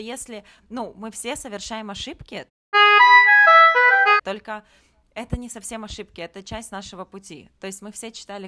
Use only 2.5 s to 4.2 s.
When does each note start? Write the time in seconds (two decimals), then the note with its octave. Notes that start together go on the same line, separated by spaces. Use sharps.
2.74 G#4
2.99 B5
3.27 G#5
3.47 E5
3.75 B4
3.91 G5
4.06 G#4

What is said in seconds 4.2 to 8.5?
только это не совсем ошибки, это часть нашего пути. То есть мы все читали